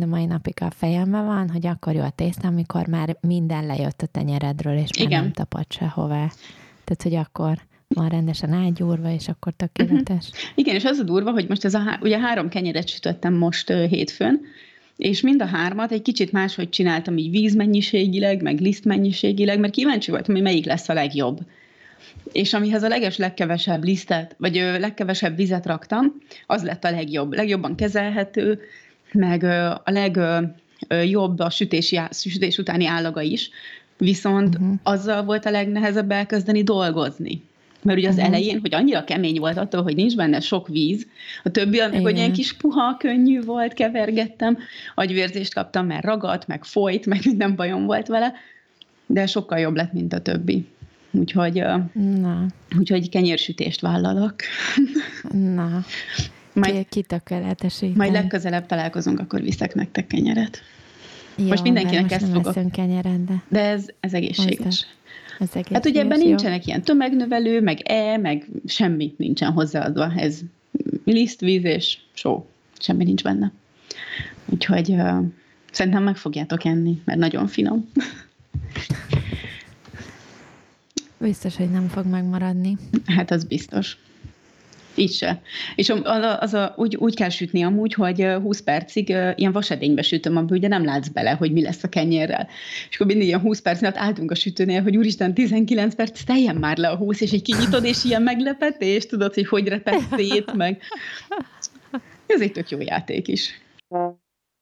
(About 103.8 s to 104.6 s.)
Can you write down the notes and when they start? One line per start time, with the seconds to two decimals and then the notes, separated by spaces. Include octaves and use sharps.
103.92 F3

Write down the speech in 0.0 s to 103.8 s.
a mai napig a fejemben van, hogy akkor jó a tészta, amikor már minden lejött a tenyeredről, és már Igen. nem tapad sehová. Tehát, hogy akkor van rendesen ágyúrva, és akkor tökéletes. Uh-huh. Igen, és az a durva, hogy most ez a, ugye három kenyeret sütöttem most uh, hétfőn, és mind a hármat egy kicsit máshogy csináltam így vízmennyiségileg, meg lisztmennyiségileg, mert kíváncsi voltam, hogy melyik lesz a legjobb és amihez a leges legkevesebb lisztet, vagy legkevesebb vizet raktam, az lett a legjobb, legjobban kezelhető, meg a legjobb a sütési, sütés utáni állaga is, viszont uh-huh. azzal volt a legnehezebb elkezdeni dolgozni. Mert ugye az uh-huh. elején, hogy annyira kemény volt attól, hogy nincs benne sok víz, a többi, meg hogy ilyen kis puha, könnyű volt, kevergettem, agyvérzést kaptam, mert ragadt, meg folyt, meg minden bajom volt vele, de sokkal jobb lett, mint a többi. Úgyhogy, Na. úgyhogy kenyérsütést vállalok. Na, majd, kitökéletesítem. Majd legközelebb találkozunk, akkor viszek nektek kenyeret. Jó, most mindenkinek most ezt fogok. kenyeret, de... De ez, ez egészséges. Ez egészséges. Hát ugye ebben jó. nincsenek ilyen tömegnövelő, meg E, meg semmi nincsen hozzáadva. Ez liszt, víz és só. Semmi nincs benne. Úgyhogy uh, szerintem meg fogjátok enni, mert nagyon finom. Biztos, hogy nem fog megmaradni. Hát az biztos. Így se. És az a, az a, úgy, úgy kell sütni amúgy, hogy 20 percig ilyen vasedénybe sütöm, amiben ugye nem látsz bele, hogy mi lesz a kenyérrel. És akkor mindig ilyen 20 perc alatt álltunk a sütőnél, hogy úristen, 19 perc, teljen már le a 20, és egy kinyitod, és ilyen meglepetés, tudod, hogy hogy repett szét, meg... Ez egy tök jó játék is.